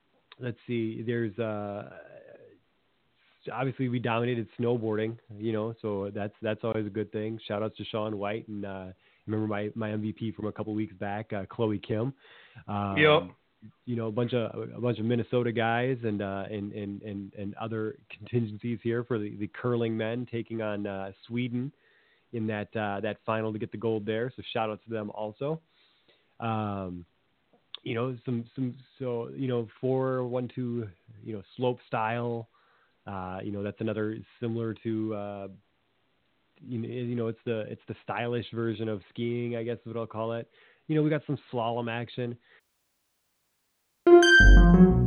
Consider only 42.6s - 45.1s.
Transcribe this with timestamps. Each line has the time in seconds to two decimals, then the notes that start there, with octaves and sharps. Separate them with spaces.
44.07 F4
44.22 G6
44.40 G1
44.57 F3
44.74 F#3
44.90 B1